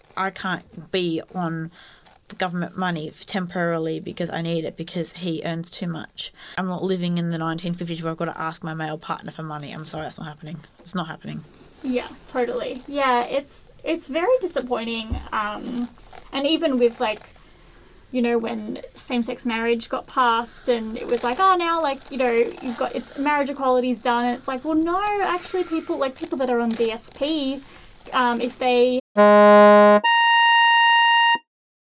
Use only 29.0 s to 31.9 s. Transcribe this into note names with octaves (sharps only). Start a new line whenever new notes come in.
G#3
A#5